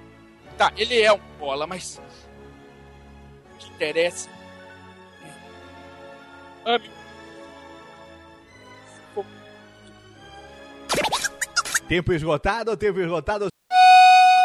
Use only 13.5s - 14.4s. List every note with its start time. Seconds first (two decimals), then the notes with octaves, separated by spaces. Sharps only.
13.72 F#5 D#6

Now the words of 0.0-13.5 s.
Tá, ele é um bola, mas. O que interessa. é- Ame. Tempo esgotado, tempo esgotado.